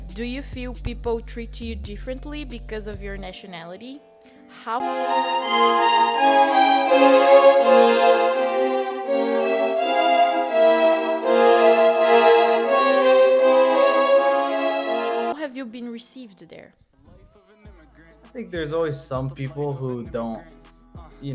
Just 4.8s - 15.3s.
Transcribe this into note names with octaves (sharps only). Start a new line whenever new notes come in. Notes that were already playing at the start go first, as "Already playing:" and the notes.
Already playing: C4 F4 G#4
A#5
A#3 F4 G#4 C6
A#5
C#4 E4 G#4 G#5
G5
C#4 F4 G#4 C5
C#5
A#3 F4 G#4 C5
C4 G4
A#3 C#4 G4 C#5
E5
C4 E4 G#4 F5
A#3 E4 G4 E5
A#3 F4 G#4 C5
E5
A#3 F4 G#4 E5
C4 G4 C#5
C5
C4 E4 G#4 C5
C#5
C#4 F4 G#4
E5
A#3 F4 G#4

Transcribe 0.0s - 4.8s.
do you feel people treat you differently because of your nationality? How